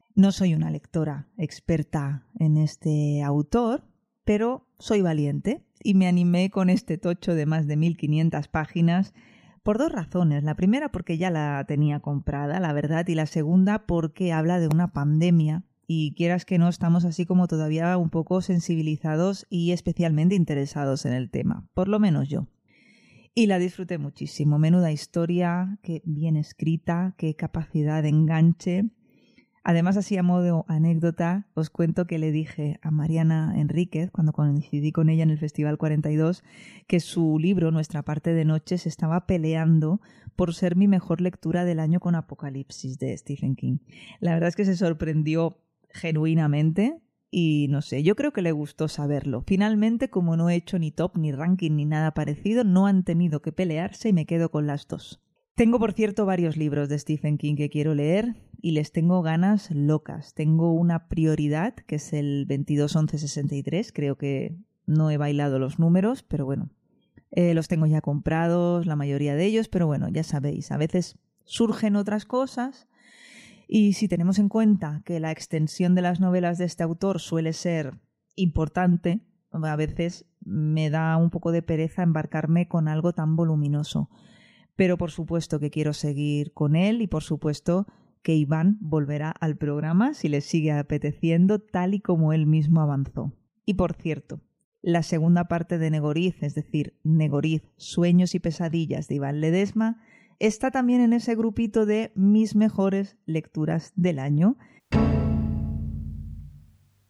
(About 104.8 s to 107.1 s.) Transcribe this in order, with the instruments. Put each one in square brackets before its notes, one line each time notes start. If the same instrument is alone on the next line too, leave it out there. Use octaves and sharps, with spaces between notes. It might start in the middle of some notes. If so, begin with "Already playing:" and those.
[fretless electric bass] G1 E2 C#3 A3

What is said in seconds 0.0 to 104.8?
No soy una lectora experta en este autor, pero soy valiente y me animé con este tocho de más de 1500 páginas por dos razones. La primera porque ya la tenía comprada, la verdad, y la segunda porque habla de una pandemia y quieras que no estamos así como todavía un poco sensibilizados y especialmente interesados en el tema, por lo menos yo. Y la disfruté muchísimo. Menuda historia, qué bien escrita, qué capacidad de enganche Además, así a modo anécdota, os cuento que le dije a Mariana Enríquez, cuando coincidí con ella en el Festival 42, que su libro, Nuestra parte de noche, se estaba peleando por ser mi mejor lectura del año con Apocalipsis de Stephen King. La verdad es que se sorprendió genuinamente y no sé, yo creo que le gustó saberlo. Finalmente, como no he hecho ni top, ni ranking, ni nada parecido, no han tenido que pelearse y me quedo con las dos. Tengo, por cierto, varios libros de Stephen King que quiero leer y les tengo ganas locas. Tengo una prioridad, que es el 221163. Creo que no he bailado los números, pero bueno, eh, los tengo ya comprados, la mayoría de ellos, pero bueno, ya sabéis, a veces surgen otras cosas y si tenemos en cuenta que la extensión de las novelas de este autor suele ser importante, a veces me da un poco de pereza embarcarme con algo tan voluminoso pero por supuesto que quiero seguir con él y por supuesto que Iván volverá al programa si le sigue apeteciendo tal y como él mismo avanzó. Y por cierto, la segunda parte de Negoriz, es decir, Negoriz, Sueños y Pesadillas de Iván Ledesma, está también en ese grupito de mis mejores lecturas del año,